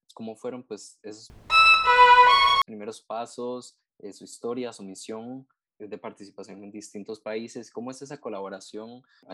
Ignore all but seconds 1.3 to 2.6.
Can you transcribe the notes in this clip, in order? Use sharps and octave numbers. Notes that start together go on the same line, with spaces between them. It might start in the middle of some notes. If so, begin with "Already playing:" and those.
E6
B4
C#6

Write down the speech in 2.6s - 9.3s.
primeros pasos, eh, su historia, su misión de participación en distintos países? ¿Cómo es esa colaboración a